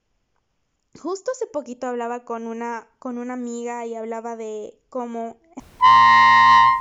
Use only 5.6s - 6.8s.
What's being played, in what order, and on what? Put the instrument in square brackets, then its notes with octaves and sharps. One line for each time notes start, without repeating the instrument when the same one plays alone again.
[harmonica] A#5 C6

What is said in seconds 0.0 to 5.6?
Justo hace poquito hablaba con una, con una amiga y hablaba de cómo